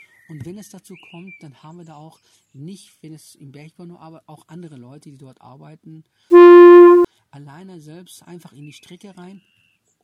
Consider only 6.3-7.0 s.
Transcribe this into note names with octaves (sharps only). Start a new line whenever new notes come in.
F4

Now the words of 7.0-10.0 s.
alleine selbst einfach in die Strecke rein,